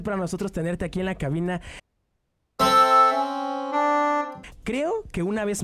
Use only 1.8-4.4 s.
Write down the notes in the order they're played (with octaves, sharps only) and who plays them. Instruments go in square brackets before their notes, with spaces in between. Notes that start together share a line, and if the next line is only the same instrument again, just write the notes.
[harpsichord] C4 [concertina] A4 E5
[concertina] C#4
D4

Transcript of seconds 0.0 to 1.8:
para nosotros tenerte aquí en la cabina.